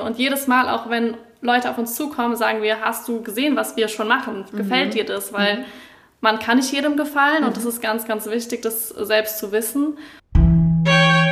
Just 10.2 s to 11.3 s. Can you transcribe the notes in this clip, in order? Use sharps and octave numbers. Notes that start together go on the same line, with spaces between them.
E3
C#5 G5